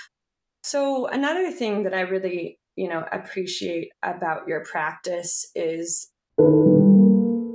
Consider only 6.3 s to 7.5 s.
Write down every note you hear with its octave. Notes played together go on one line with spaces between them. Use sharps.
D#3 A4 B4
G3
A#3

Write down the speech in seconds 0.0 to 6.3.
so another thing that I really, you know, appreciate about your practice is